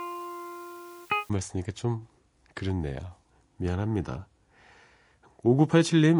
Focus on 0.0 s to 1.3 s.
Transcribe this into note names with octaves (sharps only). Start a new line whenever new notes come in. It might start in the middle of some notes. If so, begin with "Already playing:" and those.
Already playing: F4
G#4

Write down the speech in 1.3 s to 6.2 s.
말 쓰니까 좀 그렇네요. 미안합니다. 5987님,